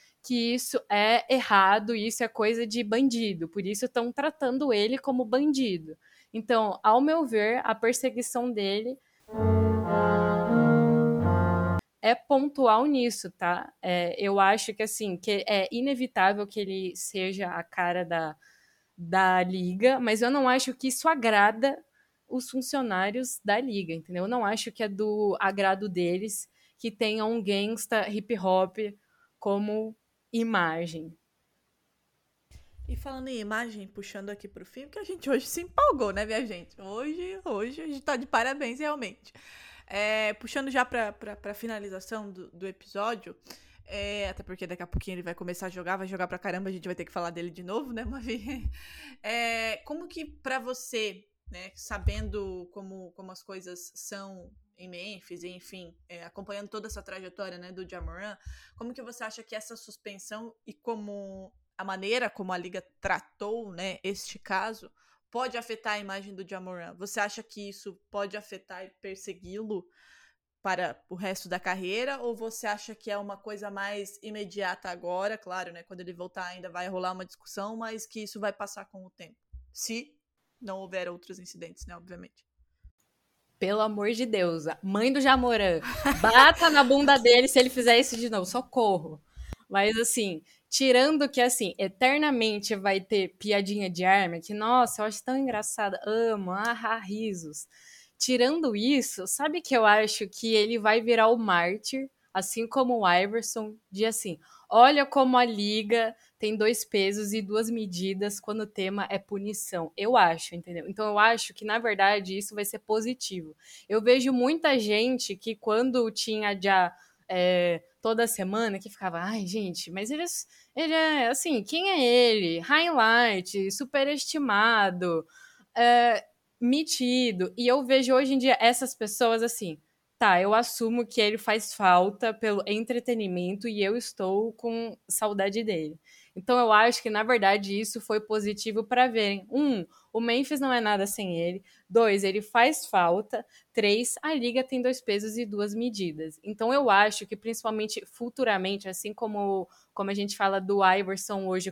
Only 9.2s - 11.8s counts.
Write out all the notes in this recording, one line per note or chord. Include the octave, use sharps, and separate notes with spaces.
F#2 A3
F3 G#3
D#3 A#3
F#2 F3